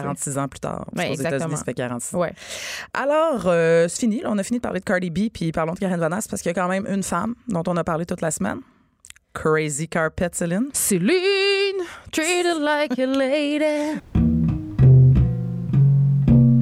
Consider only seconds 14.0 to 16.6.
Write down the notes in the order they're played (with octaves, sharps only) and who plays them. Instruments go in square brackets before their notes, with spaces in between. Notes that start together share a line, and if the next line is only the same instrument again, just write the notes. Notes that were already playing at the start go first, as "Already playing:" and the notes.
[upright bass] D#2 E3
G#2
E2 C3
B2 F3
C#3 F#3
C3 A#3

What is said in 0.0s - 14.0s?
46 ans plus tard. Ouais, Aux. États-Unis, ça fait 46 ans. Ouais. Alors, euh, c'est fini. là. on a fini de parler de Cardi B, puis parlons de Karen Vanas, parce qu'il y a quand même une femme dont on a parlé toute la semaine. Crazy Carpet Céline. Céline! treated like a lady.